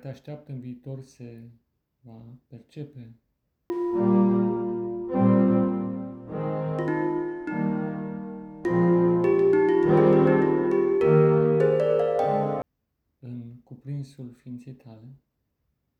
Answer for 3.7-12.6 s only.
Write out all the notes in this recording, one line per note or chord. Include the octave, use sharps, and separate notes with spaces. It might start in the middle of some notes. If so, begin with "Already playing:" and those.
Already playing: F4
A#2 G3 A#3
A#2 G3 C4
D#3 G#3 C4
F4
D#4
D#3 G3 A#3 D#4
A#2 F3 G#3 C4 F4
G4
G4
D#4
F4
D#3 G3 C4 F4
G#4
G4
D#4
F4
G4
D#3 A#3 G4 A#4
G#4 C5
A#4 D5
D5 F5
D3 G#3 C4 D#5 G5